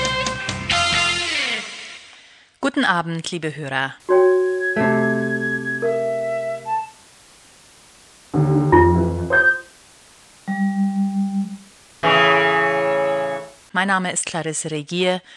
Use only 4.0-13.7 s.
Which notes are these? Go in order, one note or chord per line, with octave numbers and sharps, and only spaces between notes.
F#4 C#5 G5 G#6
C3 A3
A#4 E5
A5
D#2 D3
F2 F4
E3
C5 D#6 G6
G3
A2 C#3 E3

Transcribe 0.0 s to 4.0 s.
Guten Abend, liebe Hörer.